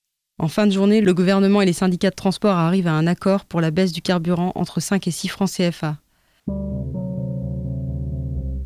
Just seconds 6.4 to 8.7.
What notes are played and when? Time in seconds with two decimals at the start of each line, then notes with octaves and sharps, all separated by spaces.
6.47 D2 G3
6.71 C3
6.93 D2 F#3
7.17 C3
7.41 D2
7.64 C3
7.88 D2
8.12 C3
8.35 C2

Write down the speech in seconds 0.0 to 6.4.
En fin de journée, le gouvernement et les syndicats de transport arrivent à un accord pour la baisse du carburant entre 5 et 6 francs CFA.